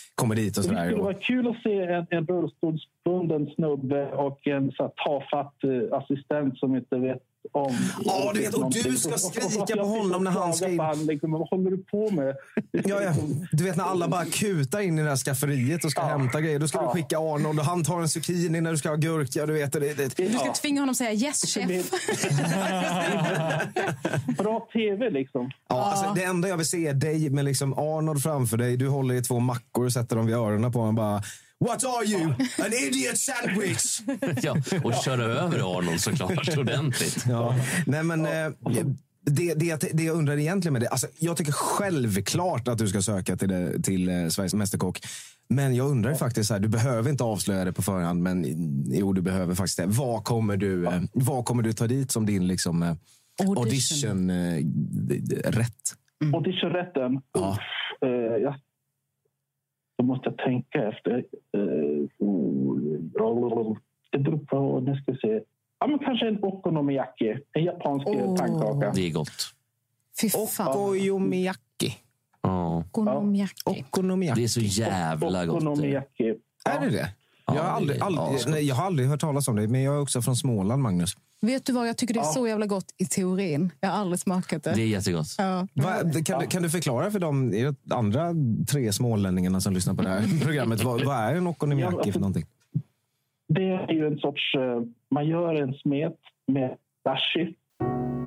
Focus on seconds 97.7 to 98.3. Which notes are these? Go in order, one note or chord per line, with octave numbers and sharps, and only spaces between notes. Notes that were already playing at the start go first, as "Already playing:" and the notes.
C#2 B2 F#3 F#4